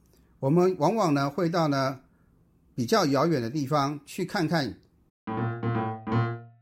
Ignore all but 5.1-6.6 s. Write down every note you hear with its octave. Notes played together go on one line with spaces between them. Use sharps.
A2
A#2
A#2
A2
A2
A#2